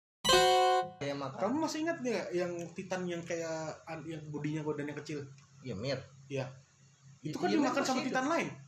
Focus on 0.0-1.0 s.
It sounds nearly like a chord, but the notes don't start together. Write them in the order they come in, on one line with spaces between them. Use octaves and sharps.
B5 C5 F#4